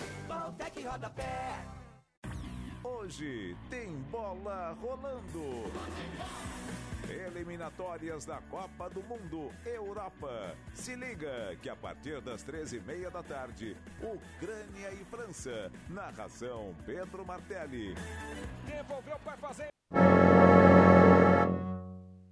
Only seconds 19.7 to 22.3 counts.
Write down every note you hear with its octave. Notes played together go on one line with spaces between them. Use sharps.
F1 F#2 F#3 A#3 C#4 A4